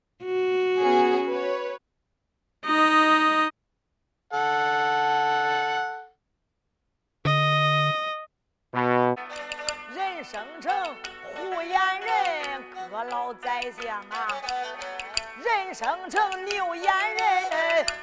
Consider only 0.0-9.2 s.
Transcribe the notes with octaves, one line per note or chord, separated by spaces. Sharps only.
F#4
B3 C#4 G#4
B4 C#5
D#4 D#5
A4 F#5
D3 D#5
B2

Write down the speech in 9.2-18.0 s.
人生成虎眼人，阁老宰相啊；人生成牛眼人，